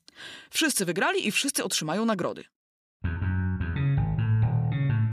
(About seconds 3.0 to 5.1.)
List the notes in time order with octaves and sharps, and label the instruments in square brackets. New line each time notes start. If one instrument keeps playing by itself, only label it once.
[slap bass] E2
F#2
E2
C#3
G#1
A2
D#1
C#3
A2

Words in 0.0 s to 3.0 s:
Wszyscy wygrali i wszyscy otrzymają nagrody.